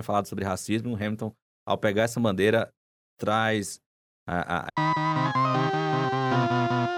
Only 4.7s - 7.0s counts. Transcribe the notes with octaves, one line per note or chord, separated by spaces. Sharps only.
D#3 B5
D#3
C3 B5
G#5
C3 C6
D#5
D#3 G4
D#3
C3
C3
B2 F4
B2
B2